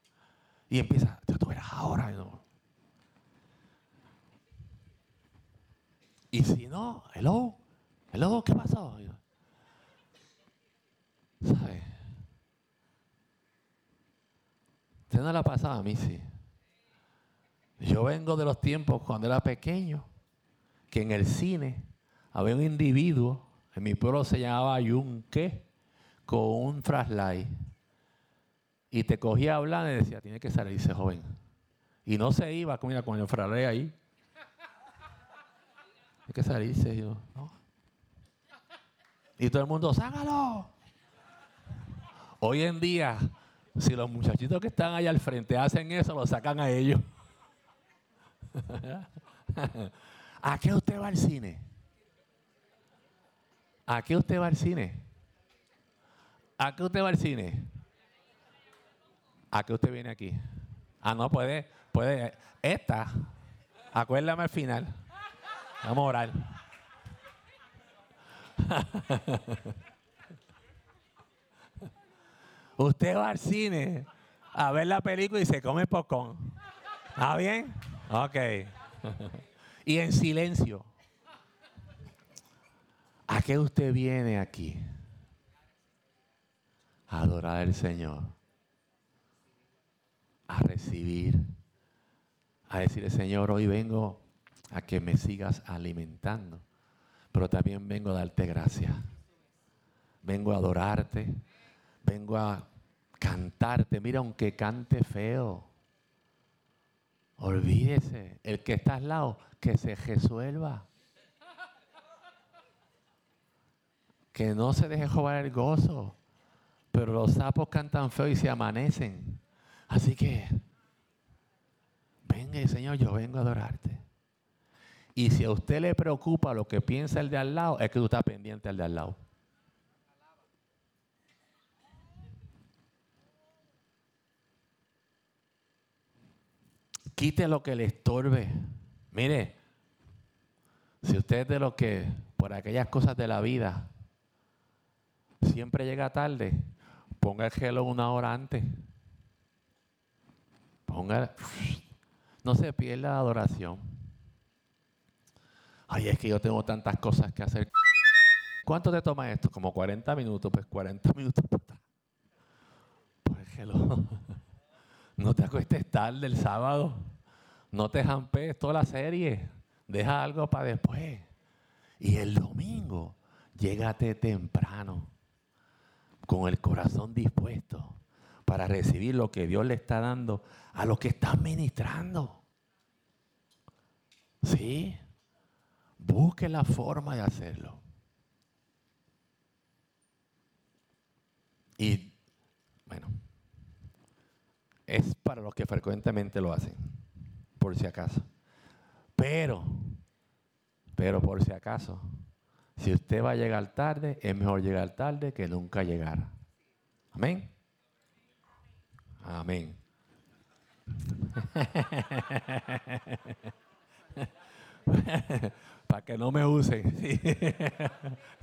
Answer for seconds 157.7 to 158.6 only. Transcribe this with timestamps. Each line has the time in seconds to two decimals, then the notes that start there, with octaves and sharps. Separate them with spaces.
157.75 E6
157.84 B6
157.94 D#7
158.04 A6
158.13 A#6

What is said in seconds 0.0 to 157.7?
y empieza, tú eras ahora. Y si no, hello, hello, ¿qué pasó? ¿Sabe? Usted no la pasaba a mí, sí. Yo vengo de los tiempos cuando era pequeño, que en el cine había un individuo, en mi pueblo se llamaba Yunque, con un flashlight. Y te cogía hablando y decía, tiene que salirse joven. Y no se iba con el flashlight ahí. Tiene que salirse. Yo, Y todo el mundo, ¡sácalo! Hoy en día, si los muchachitos que están allá al frente hacen eso, lo sacan a ellos. ¿A qué usted va al cine? ¿A qué usted va al cine? ¿A qué usted va al cine? ¿A qué usted viene aquí? Ah, no, puede, puede. Esta, acuérdame al final. Vamos a orar. Usted va al cine a ver la película y se come popcorn. ¿Está bien? Ok. y en silencio. ¿A qué usted viene aquí? A adorar al Señor. A recibir. A decirle, Señor, hoy vengo a que me sigas alimentando. Pero también vengo a darte gracias. Vengo a adorarte vengo a cantarte. Mira, aunque cante feo, olvídese. El que está al lado, que se resuelva. Que no se deje jugar el gozo. Pero los sapos cantan feo y se amanecen. Así que, venga, Señor, yo vengo a adorarte. Y si a usted le preocupa lo que piensa el de al lado, es que tú estás pendiente al de al lado. Quite lo que le estorbe. Mire, si usted es de lo que, por aquellas cosas de la vida, siempre llega tarde, ponga el gelo una hora antes. Ponga, no se pierda la adoración. Ay, es que yo tengo tantas cosas que hacer.